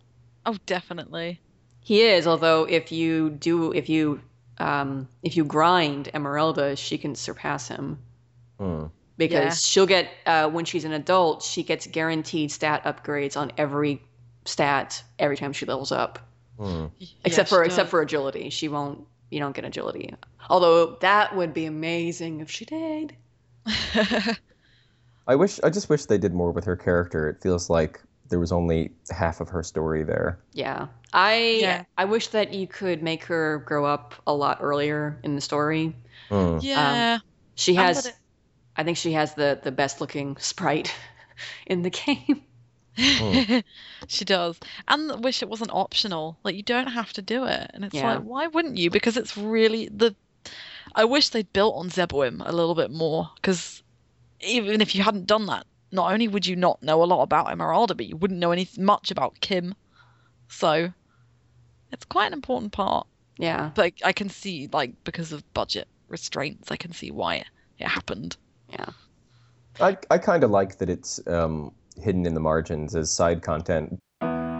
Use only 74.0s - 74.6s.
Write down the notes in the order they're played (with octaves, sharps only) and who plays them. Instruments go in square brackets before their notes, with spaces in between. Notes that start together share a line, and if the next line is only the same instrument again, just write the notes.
[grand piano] E2 B3 E4